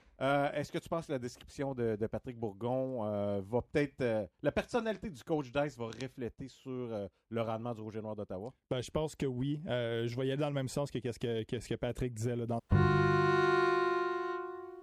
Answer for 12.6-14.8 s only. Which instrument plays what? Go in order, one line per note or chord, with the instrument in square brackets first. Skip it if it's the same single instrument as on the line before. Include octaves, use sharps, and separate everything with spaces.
[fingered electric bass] G2 D3 [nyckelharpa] F4 F#4